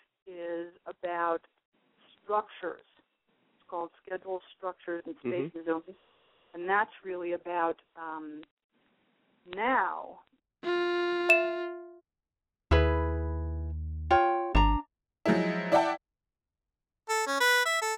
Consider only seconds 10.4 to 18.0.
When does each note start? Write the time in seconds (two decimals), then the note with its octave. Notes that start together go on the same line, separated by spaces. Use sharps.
10.64 F4
11.29 E5 E7
12.71 D#2 E4 G#4 B4
14.10 F4 C#5 G5
14.55 G#1 D4 A#5
15.25 F3 F#3 G#3 D#4 E4
15.72 E4 D5 E5 F#5 G5 A5
17.09 A4
17.27 C#4
17.40 B4
17.65 E5
17.82 A4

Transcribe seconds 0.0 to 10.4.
is about structures. It's called Schedule Structures and Mhm. Spaces Zones, and that's really about um, now